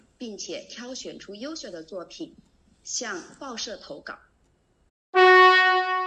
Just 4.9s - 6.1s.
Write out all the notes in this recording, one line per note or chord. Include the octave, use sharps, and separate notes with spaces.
F#4